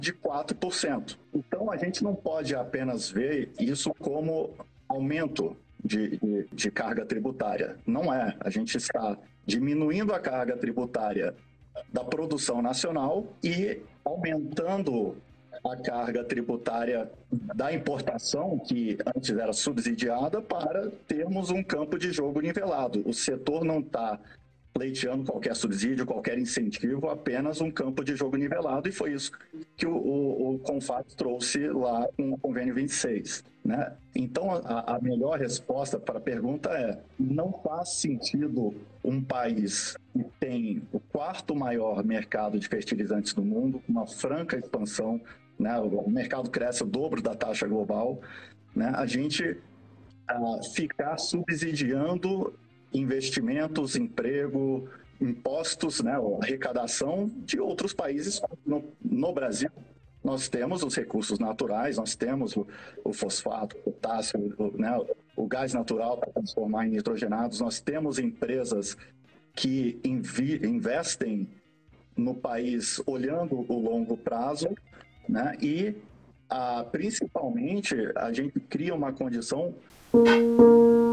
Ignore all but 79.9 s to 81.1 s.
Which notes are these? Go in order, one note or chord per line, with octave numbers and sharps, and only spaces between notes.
A#3
A#3